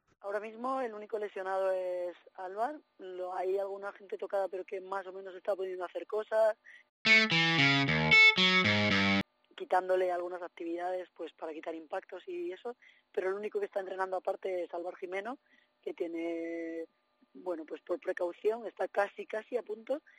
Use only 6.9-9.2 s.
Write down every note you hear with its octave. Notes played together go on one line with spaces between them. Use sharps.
A3
E3
C#3
D#2
A4
F#3
G#2
G2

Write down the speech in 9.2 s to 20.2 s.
quitándole algunas actividades pues para quitar impactos y eso, pero el único que está entrenando aparte es Álvaro Jimeno, que tiene bueno, pues por precaución, está casi, casi a punto,